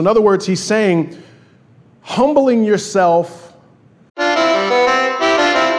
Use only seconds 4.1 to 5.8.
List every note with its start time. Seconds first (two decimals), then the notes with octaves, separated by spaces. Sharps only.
4.19 D4 F4
4.36 C4 E4
4.53 G3
4.70 B3
4.87 C4
5.21 E4 G4
5.37 D4 F4
5.54 C4 E4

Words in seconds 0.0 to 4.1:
in other words, he's saying, humbling yourself,